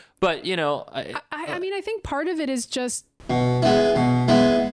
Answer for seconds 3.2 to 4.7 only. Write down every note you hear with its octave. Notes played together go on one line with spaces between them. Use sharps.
B2
G#3 B3 E4
B2
G#3 B3 E4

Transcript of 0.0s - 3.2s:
but you know, I, I, I uh, mean, I think part of it is just